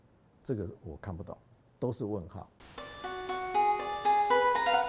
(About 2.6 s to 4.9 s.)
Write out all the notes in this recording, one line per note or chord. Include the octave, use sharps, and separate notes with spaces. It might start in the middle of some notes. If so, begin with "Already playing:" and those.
D5
F#4
F#4
G#4
D5
G#4
B4 B5
B4 A#5
F5
F#5